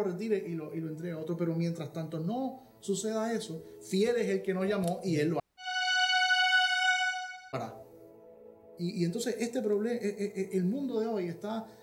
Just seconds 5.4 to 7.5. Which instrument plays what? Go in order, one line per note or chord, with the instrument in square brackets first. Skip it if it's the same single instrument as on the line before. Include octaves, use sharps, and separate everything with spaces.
[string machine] F#5 F#6